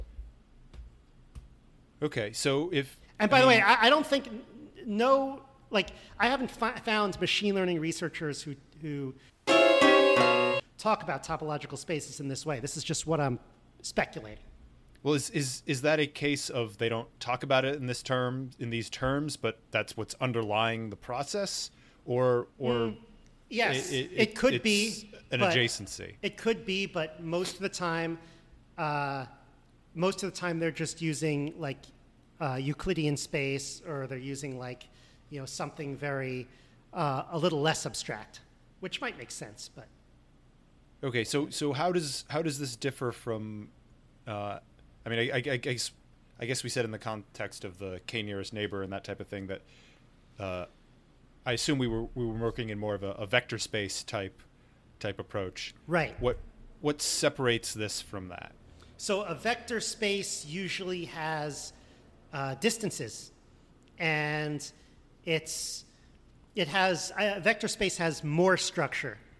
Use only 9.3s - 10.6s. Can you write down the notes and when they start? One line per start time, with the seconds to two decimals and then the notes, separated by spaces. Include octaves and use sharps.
9.47 E4 F4 G#4 C5 C#5
9.81 C#4 D#4 G4
10.16 B2 F5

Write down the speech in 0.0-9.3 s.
Okay, so if And by the way, I, I don't think no like I haven't fi- found machine learning researchers who who